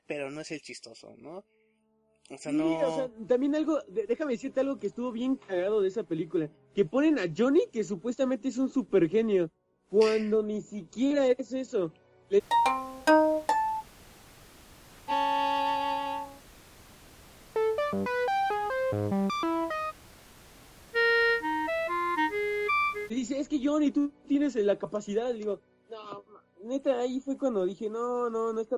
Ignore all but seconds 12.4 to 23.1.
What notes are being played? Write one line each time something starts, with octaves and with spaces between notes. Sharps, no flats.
A#5
C4
D#4
A5
C#4 A5
A4
D5
G2
B4
G5
G#4
C5
G#2
G3
D6
E4
D#5
A#4
D#4
E5
F4
D#4
G#4
D6
G#4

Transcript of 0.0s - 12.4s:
pero no es el chistoso, ¿no? O sea, no. o sea, también algo, déjame decirte algo que estuvo bien cagado de esa película. Que ponen a Johnny, que supuestamente es un super genio, cuando ni siquiera es eso. Le